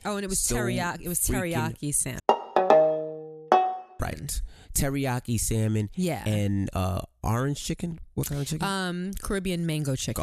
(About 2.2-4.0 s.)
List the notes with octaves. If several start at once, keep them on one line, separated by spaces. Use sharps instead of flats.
A#5
F#3
D#3
F#4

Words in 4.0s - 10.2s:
Right. Teriyaki salmon. Yeah. And uh, orange chicken. What kind of chicken? Um, Caribbean mango chicken.